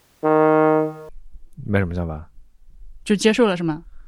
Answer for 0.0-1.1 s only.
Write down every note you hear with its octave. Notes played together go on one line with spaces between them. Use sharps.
D#3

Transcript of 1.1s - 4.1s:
没什么想法，就接受了是吗？